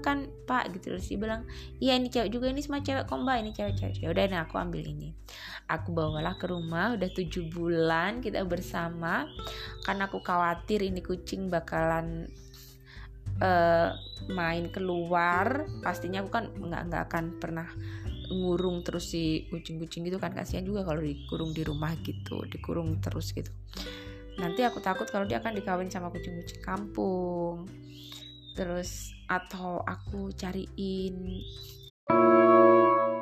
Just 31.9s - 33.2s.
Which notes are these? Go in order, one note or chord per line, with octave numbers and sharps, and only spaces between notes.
A#2 E4 C#5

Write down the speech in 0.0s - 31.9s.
kan pak? Gitu terus dia bilang iya ini cewek juga ini semua cewek kok mbak? Ini cewek cewek ya udah nah aku ambil ini. Aku bawalah ke rumah udah tujuh bulan kita bersama. Karena aku khawatir ini kucing bakalan uh, main keluar pastinya aku kan nggak nggak akan pernah ngurung terus si kucing-kucing gitu kan. Kasihan juga kalau dikurung di rumah gitu dikurung terus gitu nanti aku takut kalau dia akan dikawin sama kucing-kucing kampung. Terus atau aku cariin